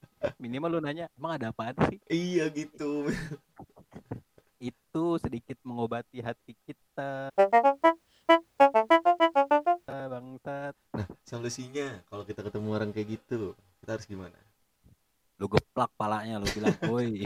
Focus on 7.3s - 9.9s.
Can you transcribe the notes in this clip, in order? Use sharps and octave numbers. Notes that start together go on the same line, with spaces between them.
G3
A#3
C#4
E4
E4
C#4
A3
E4
F4
E4
C#4
D4
F4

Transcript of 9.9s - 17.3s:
bangsat. Nah solusinya kalau kita ketemu orang kayak gitu kita harus gimana? Lu geplak palanya lu bilang woi.